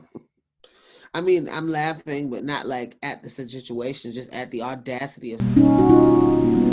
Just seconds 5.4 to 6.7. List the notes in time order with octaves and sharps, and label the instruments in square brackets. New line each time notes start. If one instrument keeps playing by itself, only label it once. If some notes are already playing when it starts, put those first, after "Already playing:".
Already playing: [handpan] B2 G3 A#3
C#4 D#4
F#4
D#4 F4
A#3
G3 A#3 B3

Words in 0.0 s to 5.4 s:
I mean, I'm laughing, but not like at the situation, just at the audacity of